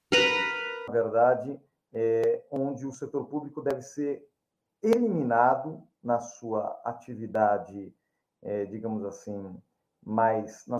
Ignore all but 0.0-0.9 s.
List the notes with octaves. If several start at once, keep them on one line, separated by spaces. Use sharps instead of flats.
A#4 B4 A#5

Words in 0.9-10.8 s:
verdade, é, onde o setor público deve ser eliminado na sua atividade, é, digamos assim, mais na